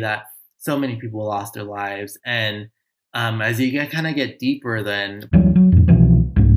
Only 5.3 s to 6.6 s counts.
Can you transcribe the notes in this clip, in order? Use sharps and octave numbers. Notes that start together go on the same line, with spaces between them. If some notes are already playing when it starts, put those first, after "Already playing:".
D2 E3 F#3 G3
F#3
F2 A2
C2 B2 E3 F3
C2 G#2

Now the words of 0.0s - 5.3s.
that so many people lost their lives. And um, as you kind of get deeper, then